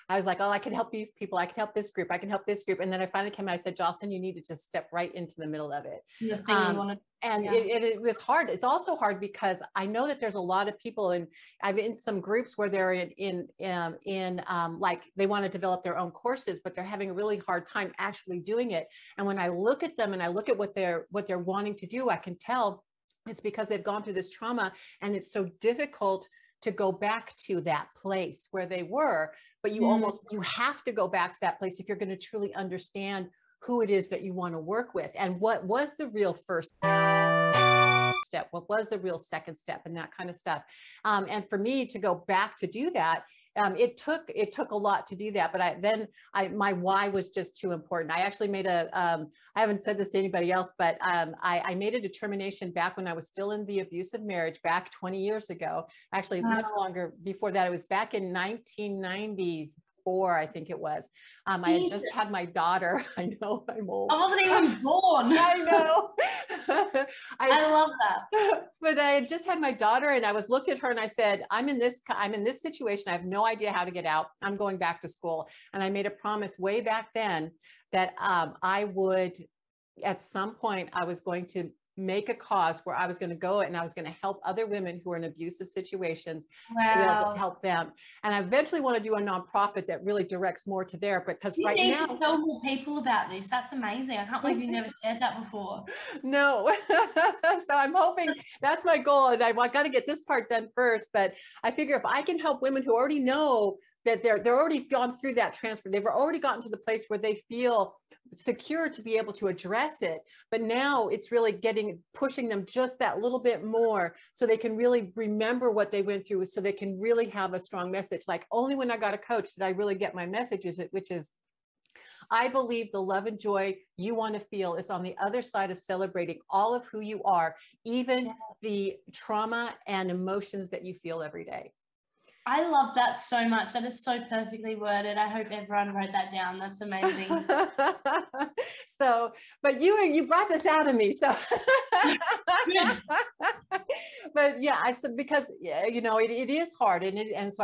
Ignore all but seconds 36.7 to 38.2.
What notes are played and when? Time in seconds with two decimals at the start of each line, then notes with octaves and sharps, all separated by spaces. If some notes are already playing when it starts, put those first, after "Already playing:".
36.83 E3 G4 D5 G5 B5
37.54 B2 F#4 D6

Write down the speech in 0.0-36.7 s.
I was like, oh, I can help these people. I can help this group. I can help this group, and then I finally came. I said, Jocelyn, you need to just step right into the middle of it. Um, and yeah. it, it, it, was hard it's also hard because i know that there's a lot of people and i'm in some groups where they're in in um, in um, like they want to develop their own courses but they're having a really hard time actually doing it and when i look at them and i look at what they're what they're wanting to do i can tell it's because they've gone through this trauma and it's so difficult to go back to that place where they were but you mm. almost you have to go back to that place if you're going to truly understand who it is that you want to work with and what was the real first